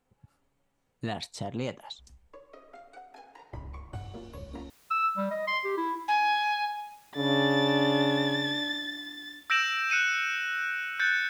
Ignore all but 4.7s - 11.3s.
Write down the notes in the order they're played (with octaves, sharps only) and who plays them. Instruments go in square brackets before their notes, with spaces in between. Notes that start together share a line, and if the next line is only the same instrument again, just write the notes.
[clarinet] E6
G3
D#5
C6
G4
E4
[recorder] G#5
[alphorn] C#3 [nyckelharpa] D4 [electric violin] A6
[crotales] E6 G6 A#6 D7 E7 F#7
F#6 C#7 D#7 E7
F#6 G6 A6 C#7